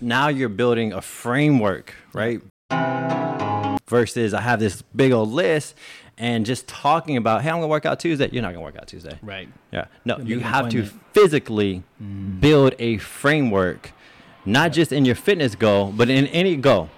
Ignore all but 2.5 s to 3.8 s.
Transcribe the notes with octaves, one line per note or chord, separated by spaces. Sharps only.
C3 E3 C4 F#5 B5
D3 G3 E4 B4 C#5
G#2 G#3 B5
C#4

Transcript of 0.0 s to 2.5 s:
Now you're building a framework, right?